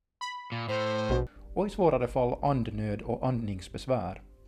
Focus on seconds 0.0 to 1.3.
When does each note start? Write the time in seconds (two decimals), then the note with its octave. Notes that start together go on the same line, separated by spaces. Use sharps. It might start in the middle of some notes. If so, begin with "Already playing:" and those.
0.21 B5
0.52 A#2
0.69 A2 C5
1.09 A#1 B2